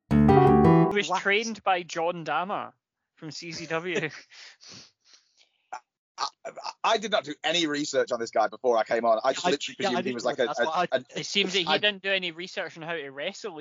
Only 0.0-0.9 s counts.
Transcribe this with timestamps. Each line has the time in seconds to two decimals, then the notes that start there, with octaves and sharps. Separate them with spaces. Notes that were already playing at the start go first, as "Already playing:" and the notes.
0.11 D2
0.28 C#3 G4
0.36 F#4
0.44 D2 G4
0.64 E3